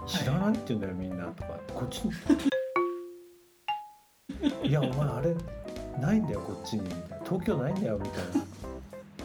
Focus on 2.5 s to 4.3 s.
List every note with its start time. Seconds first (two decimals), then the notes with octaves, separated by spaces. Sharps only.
2.52 C5
2.76 F4
3.68 G#5